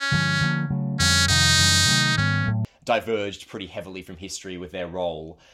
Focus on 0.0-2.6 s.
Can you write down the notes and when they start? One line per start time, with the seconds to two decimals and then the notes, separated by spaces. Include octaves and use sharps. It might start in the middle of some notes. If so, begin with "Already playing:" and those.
Already playing: C#4
0.11 G2 D3 F3 G#3
0.41 D3 F3 A#3
0.70 C#3 F#3 A3
0.99 F2 D3 G3 C4 C#4
1.28 F2 C3 D#3 D#4
1.58 F#2 C#3 E3 G3
1.88 C3 D#3 F#3 A3
2.17 G#2 D#3 G3 B3 C#4
2.46 A2 F#3 A3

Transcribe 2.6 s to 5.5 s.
diverged pretty heavily from history with their role.